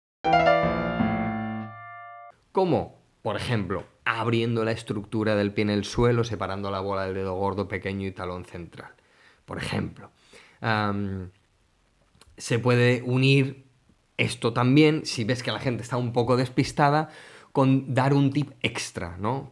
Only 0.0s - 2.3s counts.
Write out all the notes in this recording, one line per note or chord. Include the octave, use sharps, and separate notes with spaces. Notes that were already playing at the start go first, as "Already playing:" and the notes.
E3 G5
F5
E5
D5 F5
A#1
A2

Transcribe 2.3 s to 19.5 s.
¿Cómo? Por ejemplo, abriendo la estructura del pie en el suelo, separando la bola del dedo gordo, pequeño y talón central. Por ejemplo, se puede unir esto también, si ves que la gente está un poco despistada, con dar un tip extra, ¿no?